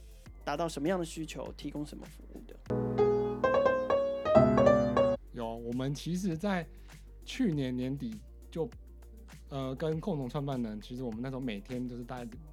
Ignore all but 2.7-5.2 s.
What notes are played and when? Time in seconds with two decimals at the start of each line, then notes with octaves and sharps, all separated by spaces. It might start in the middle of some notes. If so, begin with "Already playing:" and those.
Already playing: B1 B2 G#3 B3
2.98 G#4
3.44 C5
3.54 C#5
3.66 C5
3.90 C#5
4.25 D#5
4.35 C#2 B2 G#3 B3 E5
4.57 C#5
4.66 D5
4.97 C#5